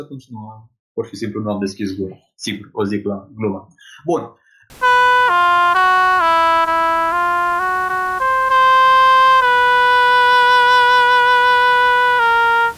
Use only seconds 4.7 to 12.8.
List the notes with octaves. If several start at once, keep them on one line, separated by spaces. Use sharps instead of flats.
B4
F4
F#4
E4
E4
F4
F#4
F#4
C5
C5
B4
A#4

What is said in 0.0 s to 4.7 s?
atunci nu am, pur și simplu nu am deschis gura. Sigur, o zic la glumă. Bun,